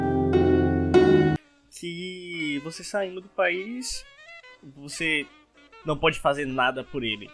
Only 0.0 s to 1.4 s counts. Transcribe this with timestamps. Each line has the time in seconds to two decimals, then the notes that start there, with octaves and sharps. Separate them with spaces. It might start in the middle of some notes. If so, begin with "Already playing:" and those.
Already playing: F2 C3 D#3 G4
0.33 F2 C3 D#3 F#4
0.94 D#2 D#3 G#3 C#4 F#4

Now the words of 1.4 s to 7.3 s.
que você saindo do país, você não pode fazer nada por ele.